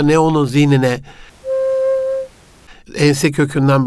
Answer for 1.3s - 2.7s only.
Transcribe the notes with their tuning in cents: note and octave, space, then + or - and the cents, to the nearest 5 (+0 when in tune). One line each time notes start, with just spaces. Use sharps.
C5 +20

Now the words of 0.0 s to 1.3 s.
Neo'nun zihnine